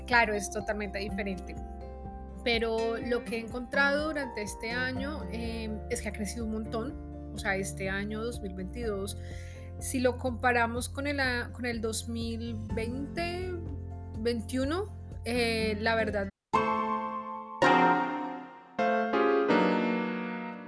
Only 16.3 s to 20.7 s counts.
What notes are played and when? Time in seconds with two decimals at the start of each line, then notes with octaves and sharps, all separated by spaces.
16.53 A3 C5 A5 C6 C#6
17.62 F3 C4 D4 F#4 G#4 A#4 A#5
18.79 A3 C5 F5
19.13 C#4 F4 G4 G#4
19.49 F#3 A#3 D4 D#4 B4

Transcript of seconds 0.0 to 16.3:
claro, es totalmente diferente. Pero lo que he encontrado durante este año em, es que ha crecido un montón. O sea, este año 2022, si lo comparamos con el, con el 2020, 21, eh, la verdad